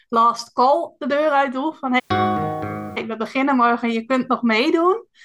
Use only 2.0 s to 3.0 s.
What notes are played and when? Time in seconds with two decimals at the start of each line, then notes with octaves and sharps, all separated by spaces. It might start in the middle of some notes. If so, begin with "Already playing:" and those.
2.10 G#2 F#4
2.36 D#3
2.62 G#2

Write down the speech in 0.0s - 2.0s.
last call de deur uit doe. Van hé,